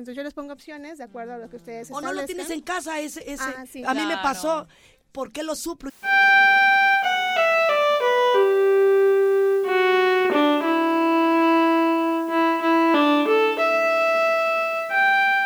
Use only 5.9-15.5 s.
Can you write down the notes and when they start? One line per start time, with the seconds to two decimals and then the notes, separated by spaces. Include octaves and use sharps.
6.06 G5
7.04 F#5
7.37 E5
7.69 D5
8.02 B4
8.34 G4
9.66 F#4
10.32 D4
10.65 E4
12.29 E4
12.62 E4
12.94 D4
13.28 A4
13.61 E5
14.92 G5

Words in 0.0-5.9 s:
Entonces yo les pongo opciones de acuerdo a lo que ustedes O no lo tienes en casa, ese, ese. Ah, sí. a mí me pasó ¿por qué lo suplo?